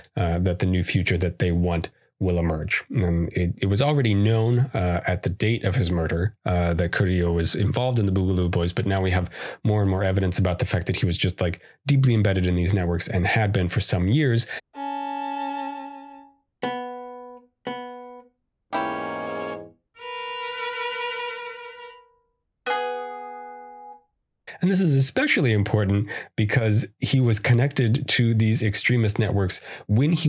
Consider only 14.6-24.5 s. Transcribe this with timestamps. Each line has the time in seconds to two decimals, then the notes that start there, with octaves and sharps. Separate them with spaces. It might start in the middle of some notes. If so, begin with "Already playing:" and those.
14.75 C#4 A5
16.63 B3
17.67 B3
18.73 E2 G#2 A#3 C#4 E4 G4 C#5
19.99 A#4 B4
22.66 B3 G#4